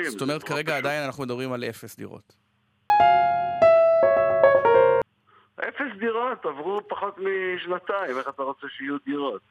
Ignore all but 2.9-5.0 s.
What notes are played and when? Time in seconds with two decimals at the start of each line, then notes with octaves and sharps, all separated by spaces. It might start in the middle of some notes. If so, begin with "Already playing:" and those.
Already playing: G#5
3.00 F5
3.62 E5
4.03 C#5
4.17 E5
4.30 E5
4.43 C#5
4.55 C#5
4.65 A#4
4.74 C5